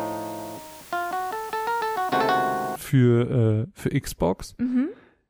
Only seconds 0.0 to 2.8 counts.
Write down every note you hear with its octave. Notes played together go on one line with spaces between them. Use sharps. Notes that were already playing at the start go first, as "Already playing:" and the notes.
Already playing: A2 F3 A3 D#4
F4
F#4
A4
A4
A#4
A4
F#4
C#2 C3 D#3 A3 F#4
A4
F#4